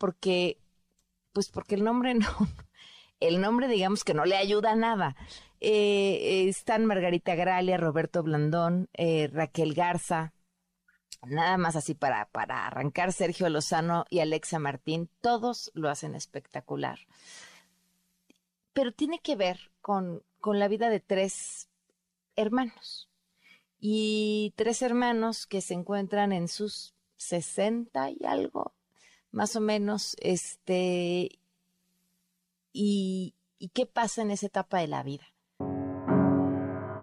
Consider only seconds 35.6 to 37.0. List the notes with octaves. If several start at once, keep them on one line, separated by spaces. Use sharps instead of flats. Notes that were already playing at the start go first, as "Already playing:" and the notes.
Already playing: G#1 F#2 C#3 F#3
G#1 F#2 C#3 F#3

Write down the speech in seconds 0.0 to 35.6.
Porque, pues porque el nombre no, el nombre digamos que no le ayuda a nada. Eh, están Margarita Gralia, Roberto Blandón, eh, Raquel Garza, nada más así para, para arrancar Sergio Lozano y Alexa Martín, todos lo hacen espectacular. Pero tiene que ver con, con la vida de tres hermanos. Y tres hermanos que se encuentran en sus sesenta y algo, más o menos, este, y, y qué pasa en esa etapa de la vida.